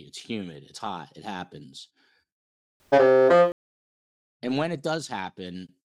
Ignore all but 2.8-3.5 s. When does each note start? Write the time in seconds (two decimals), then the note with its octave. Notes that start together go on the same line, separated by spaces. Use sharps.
2.92 C#3
2.99 C3
3.30 F3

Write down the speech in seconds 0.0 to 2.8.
It's humid. It's hot. It happens.